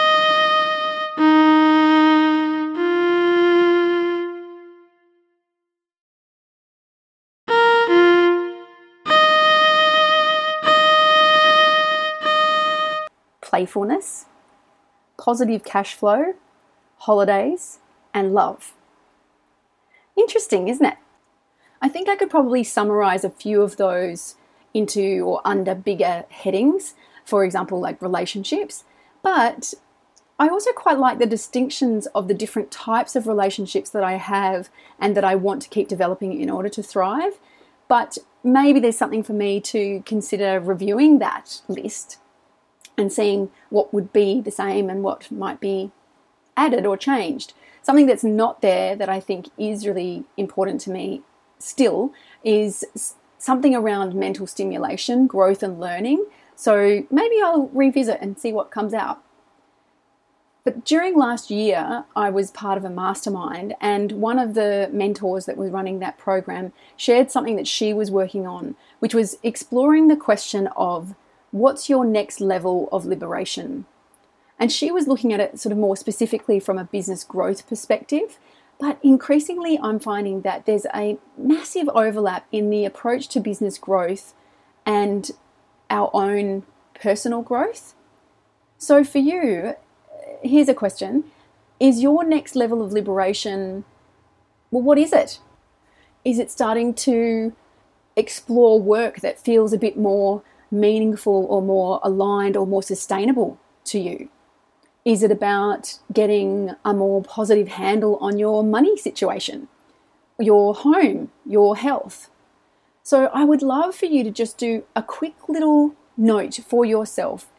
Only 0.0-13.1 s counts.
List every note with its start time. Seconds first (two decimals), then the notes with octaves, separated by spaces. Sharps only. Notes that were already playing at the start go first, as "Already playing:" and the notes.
Already playing: D#5
1.19 D#4
2.77 F4
7.49 A#4
7.89 F4
9.08 D#5
10.64 D#5
12.23 D#5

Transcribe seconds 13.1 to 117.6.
playfulness, positive cash flow, holidays, and love. Interesting, isn't it? I think I could probably summarize a few of those into or under bigger headings, for example, like relationships. But I also quite like the distinctions of the different types of relationships that I have and that I want to keep developing in order to thrive. But maybe there's something for me to consider reviewing that list and seeing what would be the same and what might be added or changed. Something that's not there that I think is really important to me still is something around mental stimulation, growth, and learning. So maybe I'll revisit and see what comes out. But during last year, I was part of a mastermind, and one of the mentors that was running that program shared something that she was working on, which was exploring the question of what's your next level of liberation? And she was looking at it sort of more specifically from a business growth perspective. But increasingly, I'm finding that there's a massive overlap in the approach to business growth and our own personal growth. So, for you, here's a question Is your next level of liberation, well, what is it? Is it starting to explore work that feels a bit more meaningful or more aligned or more sustainable to you? Is it about getting a more positive handle on your money situation, your home, your health? So, I would love for you to just do a quick little note for yourself